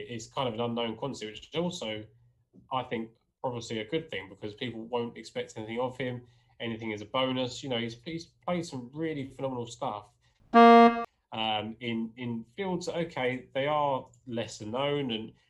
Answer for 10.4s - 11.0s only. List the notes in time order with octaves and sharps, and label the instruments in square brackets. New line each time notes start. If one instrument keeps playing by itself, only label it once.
[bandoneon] A#3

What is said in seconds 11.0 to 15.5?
um, in in fields. Okay, they are lesser known, and